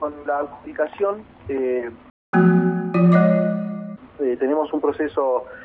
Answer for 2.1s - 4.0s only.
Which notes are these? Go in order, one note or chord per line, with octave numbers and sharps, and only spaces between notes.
F3 F#3 A3 B3 F#4
F3 F4 D5
G#3 C#5 D#5 D6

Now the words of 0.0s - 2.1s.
la adjudicación eh,